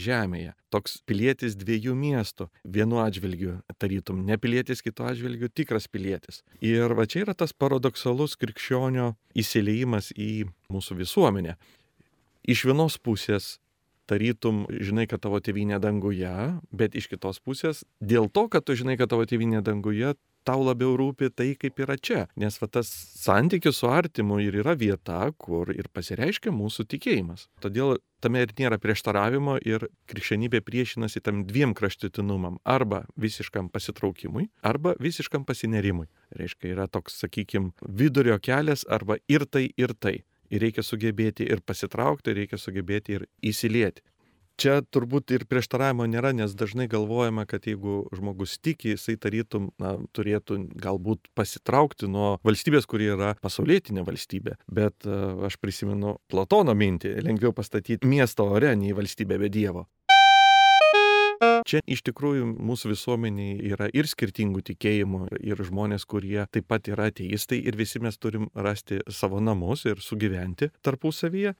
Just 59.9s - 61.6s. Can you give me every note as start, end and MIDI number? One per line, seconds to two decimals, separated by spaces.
60.10 60.79 79
60.81 60.91 75
60.94 61.30 68
61.42 61.58 58